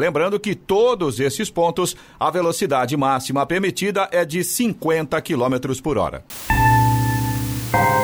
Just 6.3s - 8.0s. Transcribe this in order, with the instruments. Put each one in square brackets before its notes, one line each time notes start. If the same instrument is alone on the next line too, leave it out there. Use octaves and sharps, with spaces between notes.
[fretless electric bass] C2 G2 [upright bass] A#2 [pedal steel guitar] A5
[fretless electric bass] G#2 C#3 G3 [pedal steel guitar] C5 [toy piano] F5 G5 A#5